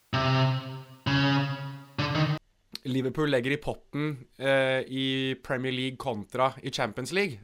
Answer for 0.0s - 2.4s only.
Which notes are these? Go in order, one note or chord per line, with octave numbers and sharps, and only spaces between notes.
C3
C#3
D3
D#3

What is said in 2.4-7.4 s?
Liverpool legger i potten eh, i Premier League kontra i Champions League.